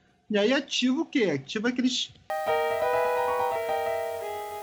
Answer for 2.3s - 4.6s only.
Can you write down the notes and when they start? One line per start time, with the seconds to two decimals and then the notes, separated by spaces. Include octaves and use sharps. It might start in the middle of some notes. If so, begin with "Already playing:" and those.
Already playing: D#5 G5
2.46 A#4 D#5 G5
2.70 E5
2.82 B4 D#5 G5
2.93 E5 G#5
3.05 E5 G#5
3.17 G5 A#5
3.28 A#5 C#6
3.39 G5 A#5
3.52 A#4 E5
3.69 D#5 G5
3.86 E5
4.21 G#4